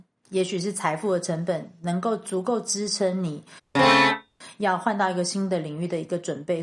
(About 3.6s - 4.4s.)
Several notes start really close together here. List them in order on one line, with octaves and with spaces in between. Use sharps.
C#3 C4 A3